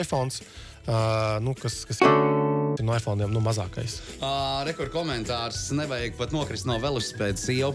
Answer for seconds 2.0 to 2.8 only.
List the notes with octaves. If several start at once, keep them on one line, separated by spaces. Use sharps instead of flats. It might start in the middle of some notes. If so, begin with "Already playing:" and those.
D3 A3 C#4 F#4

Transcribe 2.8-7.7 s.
ir no iPhone nu, mazākais. Uh, Rekords komentārs. Nevajag pat nokrist no velosipēda. Jau